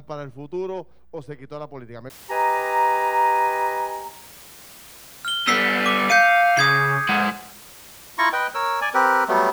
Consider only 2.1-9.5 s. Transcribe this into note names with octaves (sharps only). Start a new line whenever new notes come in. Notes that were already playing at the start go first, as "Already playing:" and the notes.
G4 B4 D#5 G#5 A#5
F6 G7
G3 B3 E6 B6 C7
D6
F5 G6 C#7 D#7
C#3 D#6 G#6 C7
G#3 F#5
E4 F4 A#5 C#6
B4 D#5 G5
A#4 C#5 E6
D5 G#5
C4 G4 A#4 B4
F#3 G3 A3 B3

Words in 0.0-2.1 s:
para el futuro o se quitó la política. Me